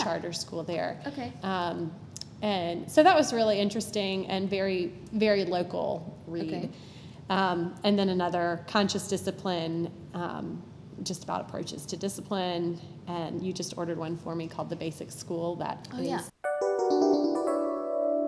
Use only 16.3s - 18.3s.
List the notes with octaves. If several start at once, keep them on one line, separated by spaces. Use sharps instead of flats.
D5 F#5
G4 B4
F#4 A#4
D4 F#4
E4 G4
D4 F#4
E4
B4 D5
C#5 E5